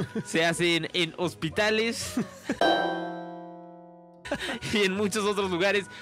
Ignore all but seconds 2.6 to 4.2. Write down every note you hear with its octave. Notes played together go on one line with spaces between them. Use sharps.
F3 E4 F#4 G5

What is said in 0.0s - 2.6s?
se hacen en hospitales